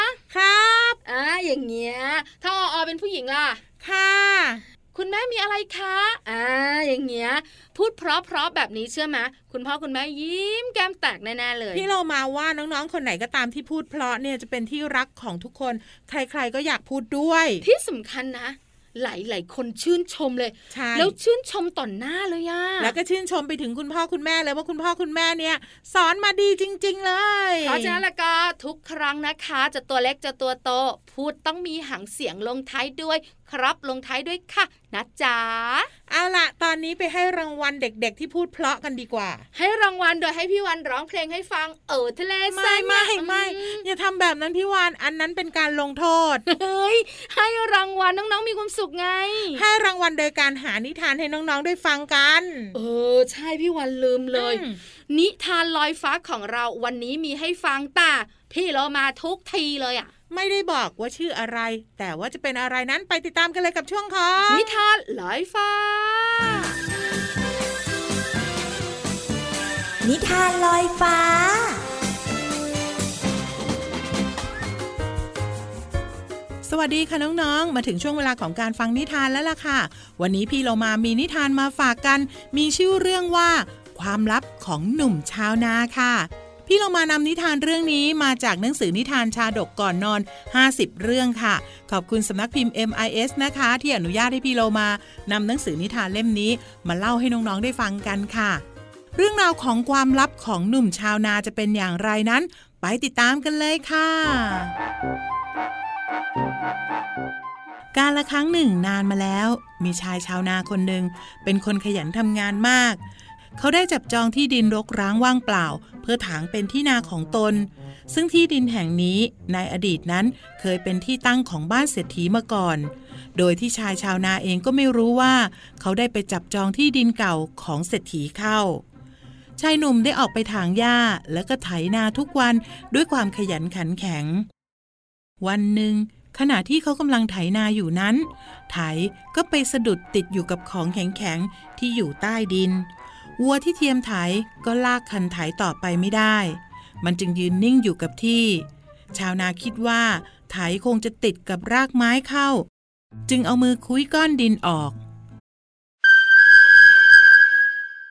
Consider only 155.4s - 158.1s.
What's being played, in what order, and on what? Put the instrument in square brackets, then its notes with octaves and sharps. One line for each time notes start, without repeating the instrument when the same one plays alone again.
[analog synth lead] G6
[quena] G#6